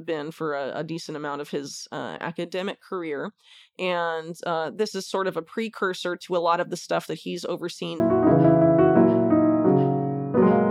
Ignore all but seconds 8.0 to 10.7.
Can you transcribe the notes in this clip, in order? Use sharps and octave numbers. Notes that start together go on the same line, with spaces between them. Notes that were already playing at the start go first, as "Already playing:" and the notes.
Already playing: A#2 F#3 E4
F#4
D#4
C#3 E3 E4
E4
E4
F#4
A#2 F#3 E4
D#4
C#3 F#3
A#2 F#3 B3
G#3
A#3